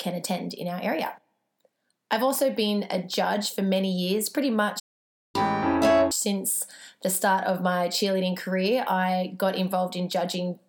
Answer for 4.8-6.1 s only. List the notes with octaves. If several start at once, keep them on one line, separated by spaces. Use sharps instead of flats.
A1 G#3 G4 B5
F2 C#4 E4
G#4 C#5 E5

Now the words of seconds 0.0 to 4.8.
can attend in our area. I've also been a judge for many years, pretty much